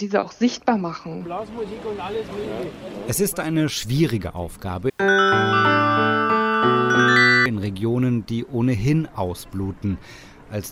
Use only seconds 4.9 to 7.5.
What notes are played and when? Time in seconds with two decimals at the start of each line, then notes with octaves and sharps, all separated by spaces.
4.99 G3 G6
5.08 F#6
5.19 E6
5.29 A2 F#6
5.53 D6
5.65 D4 E6
5.97 A3
6.30 A3 D6
6.54 F#6
6.62 B2 E6
6.90 F#6
6.95 B2 G6
7.08 A6
7.16 B6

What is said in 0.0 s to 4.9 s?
diese auch sichtbar machen. Es ist eine schwierige Aufgabe